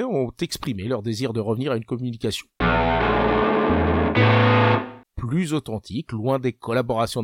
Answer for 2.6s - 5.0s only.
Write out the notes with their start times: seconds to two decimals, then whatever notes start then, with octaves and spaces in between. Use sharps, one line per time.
2.61 A#1 E2
3.00 D2 G#2
3.69 E2
4.16 A2 C#3 B3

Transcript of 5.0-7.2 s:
plus authentique, loin des collaborations